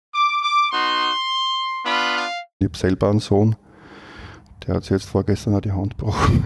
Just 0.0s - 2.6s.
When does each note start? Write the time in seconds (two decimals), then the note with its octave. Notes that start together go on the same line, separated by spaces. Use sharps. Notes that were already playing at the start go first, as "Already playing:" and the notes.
0.14 D6
0.43 D6
0.71 B3 D#4 F#4 C6
1.85 B3 D4 F4 B5
2.13 F5